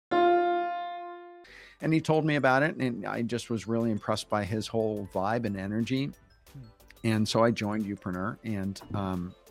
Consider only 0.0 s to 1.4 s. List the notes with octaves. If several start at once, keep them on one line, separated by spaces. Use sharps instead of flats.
F4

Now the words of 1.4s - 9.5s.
and he told me about it and i just was really impressed by his whole vibe and energy. And so i joined Youpreneur and um